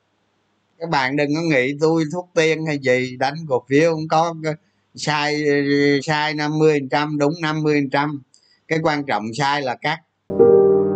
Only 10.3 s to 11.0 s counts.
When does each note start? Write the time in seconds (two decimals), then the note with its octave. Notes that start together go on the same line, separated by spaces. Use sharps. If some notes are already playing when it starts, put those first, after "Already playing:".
Already playing: G2 D#3 G3
10.39 G4 A#4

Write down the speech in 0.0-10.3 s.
Các bạn đừng có nghĩ tôi thuốc tiên hay gì, đánh cổ phiếu không có. Sai sai 50 trăm, đúng 50 trăm. Cái quan trọng sai là cắt.